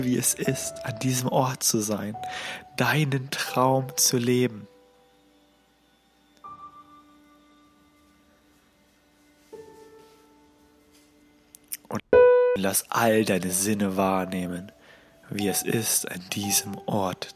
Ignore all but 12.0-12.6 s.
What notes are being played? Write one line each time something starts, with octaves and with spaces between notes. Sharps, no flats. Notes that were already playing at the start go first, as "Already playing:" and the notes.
B4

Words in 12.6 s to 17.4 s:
lass all deine Sinne wahrnehmen, wie es ist, an diesem Ort